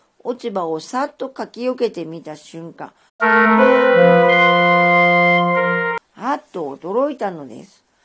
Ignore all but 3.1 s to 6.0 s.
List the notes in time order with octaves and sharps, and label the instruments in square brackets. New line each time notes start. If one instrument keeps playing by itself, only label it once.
[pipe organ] A3 A#4
[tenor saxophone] C4 [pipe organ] B4
[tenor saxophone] F3
[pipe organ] C6
A#4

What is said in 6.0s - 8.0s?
あっと驚いたのです。